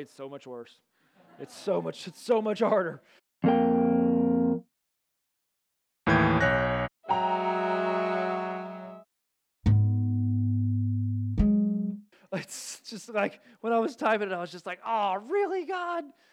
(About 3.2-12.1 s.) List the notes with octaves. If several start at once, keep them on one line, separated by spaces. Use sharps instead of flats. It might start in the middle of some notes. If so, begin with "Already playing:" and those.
F2 A#3 G5
D#2 A2 E3 G5 G6 G#6
B1 C#5 G#5 F#6 A#6
F#3 G#3 E5 G5 A#5
G#2 B3
F#3 G#3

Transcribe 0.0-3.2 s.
It's so much worse. It's so much, it's so much harder.